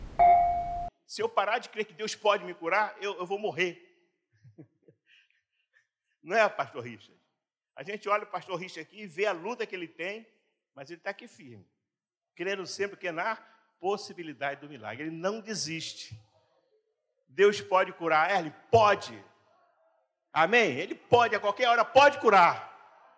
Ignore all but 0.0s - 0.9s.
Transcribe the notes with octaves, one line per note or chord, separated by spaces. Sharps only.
F5 G5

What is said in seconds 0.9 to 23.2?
Se eu parar de crer que Deus pode me curar, eu, eu vou morrer. Não é, pastor Richard? A gente olha o pastor Richard aqui e vê a luta que ele tem, mas ele está aqui firme crendo sempre que é na possibilidade do milagre. Ele não desiste. Deus pode curar, ele pode. Amém? Ele pode, a qualquer hora, pode curar.